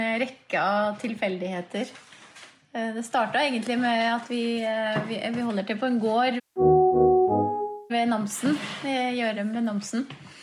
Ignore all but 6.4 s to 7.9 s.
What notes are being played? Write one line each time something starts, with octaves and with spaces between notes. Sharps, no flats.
D#2 D#3 B3 F#4
D#2 D#3 B3 F#4
G#2 G#3 B3 G#4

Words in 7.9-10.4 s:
ved Namsen, Gjørem ved Namsen